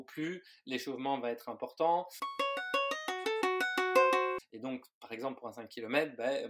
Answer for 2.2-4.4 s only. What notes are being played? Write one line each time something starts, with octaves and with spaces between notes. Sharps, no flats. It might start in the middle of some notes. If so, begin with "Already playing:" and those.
C#6
C#5
F#5
C#5
D#5
F#4
A4
F#4
F#5
F#4
C5
F#4